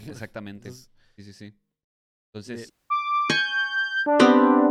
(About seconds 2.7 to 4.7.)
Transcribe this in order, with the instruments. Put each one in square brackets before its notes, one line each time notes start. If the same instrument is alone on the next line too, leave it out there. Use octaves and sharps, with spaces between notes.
[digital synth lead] D6
[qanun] G#5 C#6 [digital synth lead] G6
[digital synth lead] D4
[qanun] B3 C4 G4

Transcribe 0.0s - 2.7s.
exactamente. sí, sí, sí. Entonces.